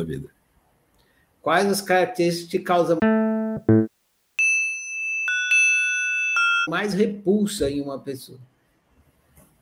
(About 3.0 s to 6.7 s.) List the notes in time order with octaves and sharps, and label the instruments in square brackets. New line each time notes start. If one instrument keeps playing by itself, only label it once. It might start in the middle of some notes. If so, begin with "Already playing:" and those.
[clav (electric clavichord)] A3
[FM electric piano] A2
[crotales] E7
F#6
E7
F6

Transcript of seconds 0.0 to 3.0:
da vida. Quais as características que causam